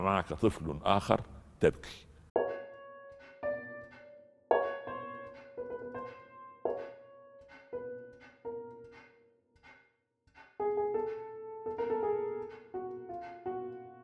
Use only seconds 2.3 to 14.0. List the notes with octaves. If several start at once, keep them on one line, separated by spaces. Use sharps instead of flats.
C#5
D5
C#5
C5
B4
B4
B4
C5
C#5
B4
A#4
G#4
G#4
A4
A4
A#4
A4
G#4
F#4
F4
F#4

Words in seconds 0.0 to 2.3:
معك طفل آخر تبكي